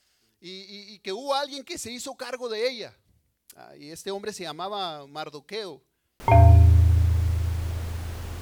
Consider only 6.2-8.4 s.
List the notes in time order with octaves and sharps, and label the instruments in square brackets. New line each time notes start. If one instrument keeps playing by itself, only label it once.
[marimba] E2 A2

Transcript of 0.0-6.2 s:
Y, que hubo alguien que se hizo cargo de ella. Ah, y este hombre se llamaba Mardoqueo.